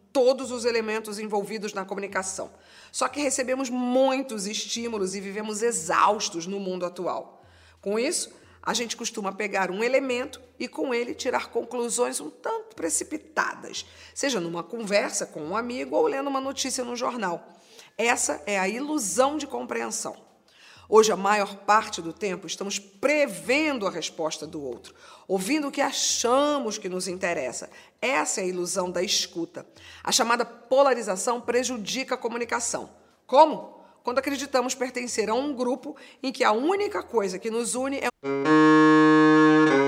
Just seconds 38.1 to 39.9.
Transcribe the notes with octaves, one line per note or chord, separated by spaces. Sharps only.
C#3
D#3
D#3
C#3